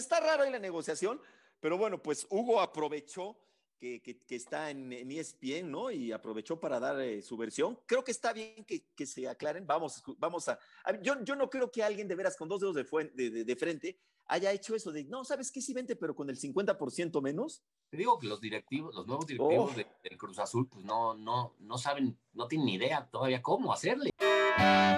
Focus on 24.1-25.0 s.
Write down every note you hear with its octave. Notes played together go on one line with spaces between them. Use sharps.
A3 E4 G4 D#5
G2 G3 D4 F#5